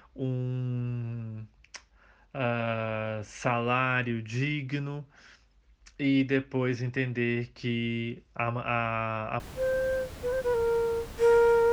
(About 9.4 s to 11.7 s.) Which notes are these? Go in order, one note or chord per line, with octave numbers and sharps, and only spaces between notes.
C5
B4
C5
B4
A#4
A#4